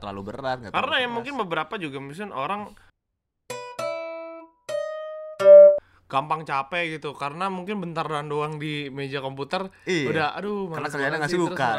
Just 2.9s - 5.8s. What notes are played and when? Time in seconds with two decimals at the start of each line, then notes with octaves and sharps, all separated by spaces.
3.50 B4
3.79 E4
4.69 D#5
5.40 G3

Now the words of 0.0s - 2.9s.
terlalu berat nggak Karena terlalu ya keras. mungkin beberapa juga misalnya orang